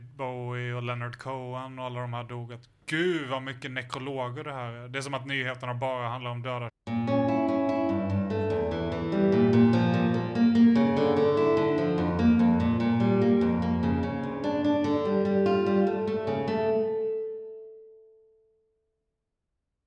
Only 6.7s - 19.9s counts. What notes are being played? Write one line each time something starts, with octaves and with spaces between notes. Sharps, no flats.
A#2
C#4
E4
C#4
E4
G2
G2
A3
E2
E3
E3
G3
A#2
A#2
F3
A#2
A#3
A#3
A#3
C#3
D3
D3
E4
D3
F3
F2
A#3
F2
A#2
A#2
G3
A#3
F2
A#3
C#3
C#3
D2
D4
D4
D3
G3
G3
F4
G3
A3
A3
C#3
A3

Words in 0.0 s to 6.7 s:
Bowie och Leonard Cohen och alla de här dog. Att gud vad mycket nekrologer det här är. Det är som att nyheterna bara handlar om döda